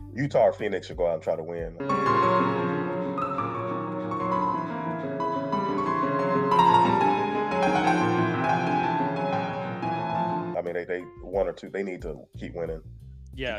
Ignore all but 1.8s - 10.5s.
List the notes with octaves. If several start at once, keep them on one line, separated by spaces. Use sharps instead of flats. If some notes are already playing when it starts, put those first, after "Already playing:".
Already playing: C#3
G3 C#6
A#2 C6
F#3 C#6
C#3
F3
D3
F#3
C#3
D#6
F#3 E6
A#2 D6
F#3 C#6
D#3
F#3
A#2
C#6
F#3 C6
B5
D3
B5
E3
A#3
E3
C#3
E3 B5
C#3
G3 B5
D3
C#6
E3 C6
C#3
F#3 C6
C#3
F3 B5
A#5
A5
A#2
A#5
G3 A5
D3 G#5
G#3
G#3
F#3 G#5
D#3 G5
F#5
F3 G5
A#2
E3
C3
G#5
F3 G5
D3 G#5
E3 A5
C#3
F#3 G#5
B2 G5
F#3
A#2
E3 G#5
A2 A5
G#5
F3 A5
D3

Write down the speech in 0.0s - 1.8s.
Utah or Phoenix should go out and try to win.